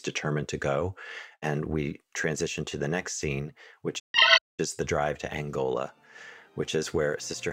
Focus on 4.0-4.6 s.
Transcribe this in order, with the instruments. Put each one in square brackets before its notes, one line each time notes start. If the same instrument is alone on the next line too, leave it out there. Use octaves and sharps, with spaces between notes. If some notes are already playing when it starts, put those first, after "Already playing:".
[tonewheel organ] A#5
C6
E5
F#6